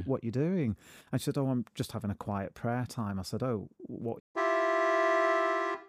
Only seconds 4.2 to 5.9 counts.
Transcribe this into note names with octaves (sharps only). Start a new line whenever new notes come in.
E4 F4 G4 E5